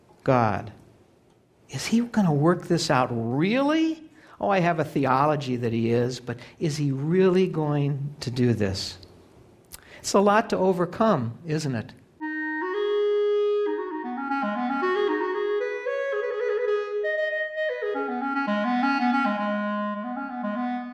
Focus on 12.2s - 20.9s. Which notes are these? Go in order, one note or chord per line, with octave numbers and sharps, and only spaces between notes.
D#4
F#4
G#4
D#4
F#4
D#4
B3
C#4
C#4
G#3
B3
C#4
F#4
G#4
D#4
F#4
G#4
B4
C#5
G#4
B4
G#4
B4
G#4
B4
G#4
D#5
D#5
D#5
D#5
B4
G#4
C#4
B3
C#4
C#4
G#3
B3
C#4
B3
C#4
G#3
G#3
G#3
B3
C#4
B3
G#3
B3